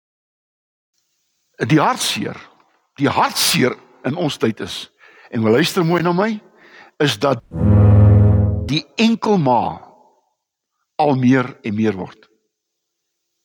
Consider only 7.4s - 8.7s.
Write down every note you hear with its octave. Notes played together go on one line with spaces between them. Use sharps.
E2 G#2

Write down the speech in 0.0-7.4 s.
Die hartseer, die hartseer in ons tyd is en luister mooi na my, is dat